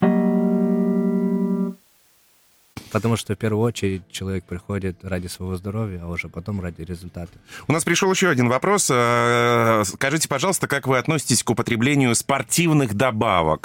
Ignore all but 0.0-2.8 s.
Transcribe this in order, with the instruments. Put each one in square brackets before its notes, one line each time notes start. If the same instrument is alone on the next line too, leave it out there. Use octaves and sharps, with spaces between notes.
[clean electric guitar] F#3 G3 A#3 D#5